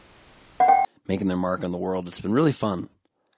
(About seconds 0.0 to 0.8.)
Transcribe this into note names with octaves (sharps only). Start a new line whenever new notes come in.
F#5
G5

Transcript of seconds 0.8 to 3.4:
making their mark on the world. It's been really fun.